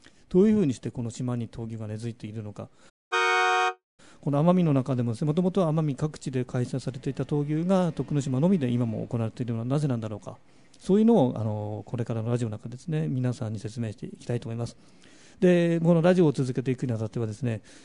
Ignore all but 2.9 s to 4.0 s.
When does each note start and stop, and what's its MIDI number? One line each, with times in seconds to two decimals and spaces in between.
3.13 3.68 66
3.13 3.68 70
3.13 3.68 78
3.13 3.68 85
3.13 3.68 87
3.13 3.68 91